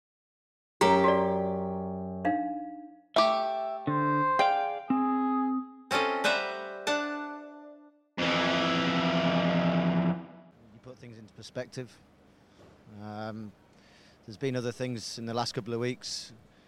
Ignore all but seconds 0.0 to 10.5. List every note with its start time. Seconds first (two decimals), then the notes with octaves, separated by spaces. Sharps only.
0.81 F#2 G4 G5 A#5
1.04 F#4 D5
2.25 D4 D#4 F5
3.16 A3 G4 E5
3.87 D3 C5
4.39 G#4 D5 F5 G5
4.90 C4 G#4
5.91 C4 C#4 F4 A4 D#5
6.24 G3 B4 C5 E5 F#5 A#5
6.87 D4 F#5 A5
8.18 F2 E3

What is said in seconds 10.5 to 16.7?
put things into perspective. Um, there's been other things in the last couple of weeks